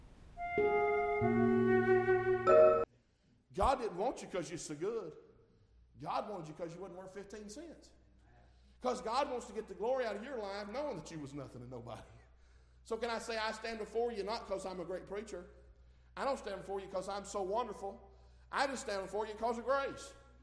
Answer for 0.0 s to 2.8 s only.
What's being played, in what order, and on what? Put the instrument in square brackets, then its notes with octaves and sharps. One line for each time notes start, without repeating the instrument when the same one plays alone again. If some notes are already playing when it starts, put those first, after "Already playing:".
[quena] F5
[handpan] G#4
[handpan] A#2 [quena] F#4
[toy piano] A#4 D#5 E6 [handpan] C#5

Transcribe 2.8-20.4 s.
God didn't want you because you're so good. God wanted you because you wasn't worth 15 cents. Because God wants to get the glory out of your life knowing that you was nothing and nobody. So can I say I stand before you not because I'm a great preacher. I don't stand before you because I'm so wonderful. I just stand before you because of grace.